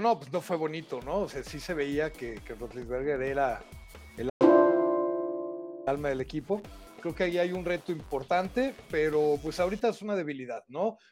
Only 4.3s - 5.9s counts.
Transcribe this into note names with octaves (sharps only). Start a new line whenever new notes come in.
D4 E4 F4 C5